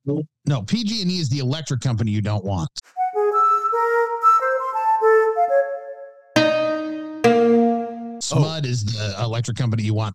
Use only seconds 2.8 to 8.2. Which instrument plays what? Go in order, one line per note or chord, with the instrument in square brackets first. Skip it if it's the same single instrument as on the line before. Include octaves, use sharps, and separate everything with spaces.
[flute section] F#5
G#4
E6
A#4
E6
C5
C6
A5
A4
F5
C#5
[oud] D#4
A#3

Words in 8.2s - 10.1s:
Oh. SMUD is the electric company you want.